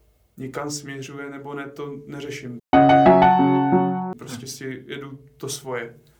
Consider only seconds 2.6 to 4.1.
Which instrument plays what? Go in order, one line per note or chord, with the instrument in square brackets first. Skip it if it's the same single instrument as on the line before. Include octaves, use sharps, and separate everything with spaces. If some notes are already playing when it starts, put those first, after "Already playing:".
[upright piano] C#3 D#5 F#5
D#5 F#5
F#3 E5 G#5
F#5 A5
C#3
F#3